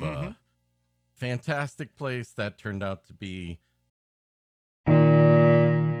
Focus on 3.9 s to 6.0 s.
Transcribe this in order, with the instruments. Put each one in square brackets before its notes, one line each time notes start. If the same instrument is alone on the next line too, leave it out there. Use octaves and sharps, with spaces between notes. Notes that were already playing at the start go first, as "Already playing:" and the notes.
[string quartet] A#2 [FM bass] D#3